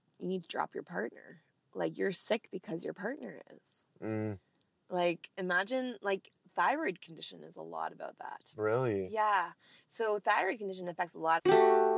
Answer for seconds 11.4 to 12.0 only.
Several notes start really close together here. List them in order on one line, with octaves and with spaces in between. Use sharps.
F#4 G4 A3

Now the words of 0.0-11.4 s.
you need to drop your partner. Like you're sick because your partner is. Mm, Like imagine like thyroid condition is a lot about that. really? Yeah. So thyroid condition affects a lot